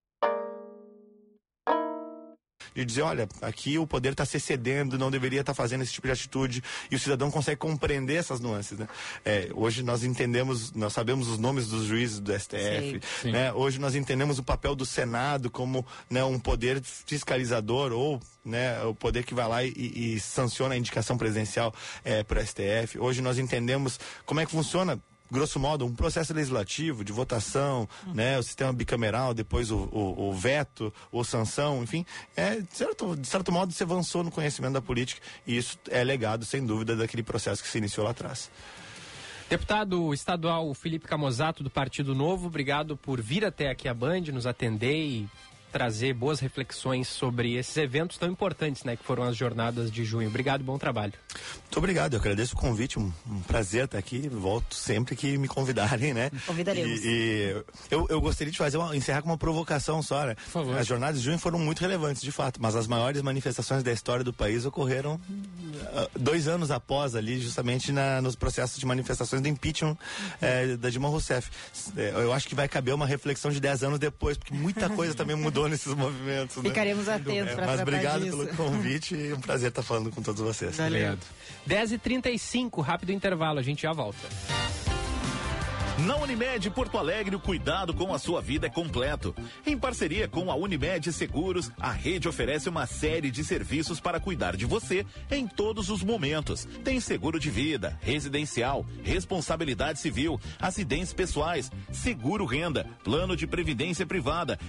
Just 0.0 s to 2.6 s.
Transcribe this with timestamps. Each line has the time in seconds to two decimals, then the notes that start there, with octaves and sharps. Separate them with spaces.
0.23 G#3 A#3 D5
1.67 A#3 D#4 E4